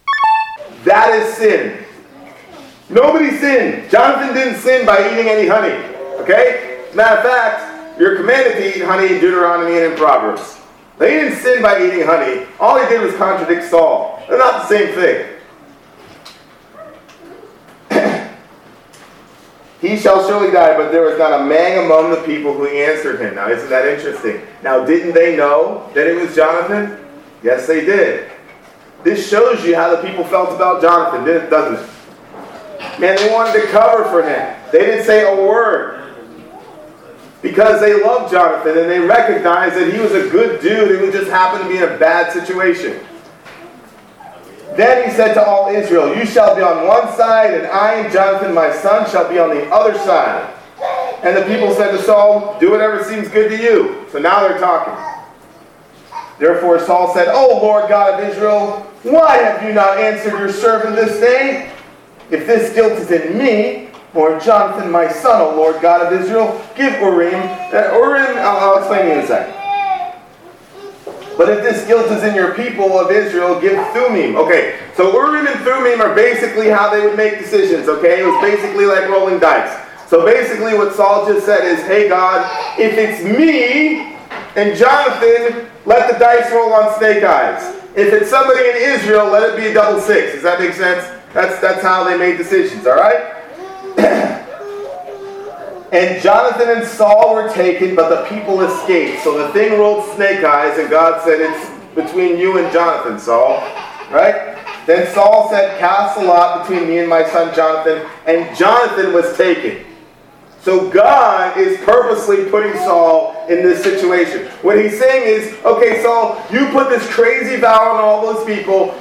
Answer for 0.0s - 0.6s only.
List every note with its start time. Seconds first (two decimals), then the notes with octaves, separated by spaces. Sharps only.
0.08 C#6
0.13 A6
0.18 C#6
0.24 A5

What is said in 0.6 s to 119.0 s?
that is sin. Nobody sinned. Jonathan didn't sin by eating any honey. Okay? Matter of fact, you're commanded to eat honey in Deuteronomy and in Proverbs. They didn't sin by eating honey. All he did was contradict Saul. They're not the same thing. He shall surely die, but there was not a man among the people who answered him. Now, isn't that interesting? Now, didn't they know that it was Jonathan? Yes, they did. This shows you how the people felt about Jonathan, doesn't it? Man, they wanted to cover for him. They didn't say a word. Because they loved Jonathan and they recognized that he was a good dude who just happened to be in a bad situation. Then he said to all Israel, You shall be on one side, and I and Jonathan my son shall be on the other side. And the people said to Saul, Do whatever seems good to you. So now they're talking. Therefore Saul said, O Lord God of Israel, why have you not answered your servant this day? If this guilt is in me, or in Jonathan my son, O Lord God of Israel, give Urim. Uh, Urim, I'll, I'll explain in a second. But if this guilt is in your people of Israel, give Thummim. Okay, so Urim and Thummim are basically how they would make decisions, okay? It was basically like rolling dice. So basically what Saul just said is, hey God, if it's me and Jonathan, let the dice roll on snake eyes. If it's somebody in Israel, let it be a double six. Does that make sense? That's, that's how they made decisions, all right? And Jonathan and Saul were taken, but the people escaped. So the thing rolled snake eyes, and God said, It's between you and Jonathan, Saul. Right? Then Saul said, Cast a lot between me and my son Jonathan. And Jonathan was taken. So God is purposely putting Saul in this situation. What he's saying is, okay, Saul, you put this crazy vow on all those people.